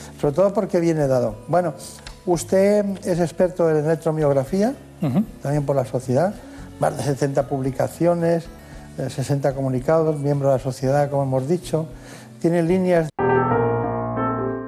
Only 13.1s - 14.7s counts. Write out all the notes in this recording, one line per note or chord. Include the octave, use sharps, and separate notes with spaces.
E1 G4
G4
A4
A#1 A#4
A#1
C4 A4
A4
G4